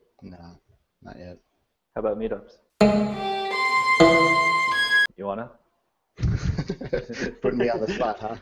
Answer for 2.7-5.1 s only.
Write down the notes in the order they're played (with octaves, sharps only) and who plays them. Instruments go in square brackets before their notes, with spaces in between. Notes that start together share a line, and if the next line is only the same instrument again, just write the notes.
[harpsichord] G#3
[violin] G4
C6
[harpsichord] E3
[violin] G#6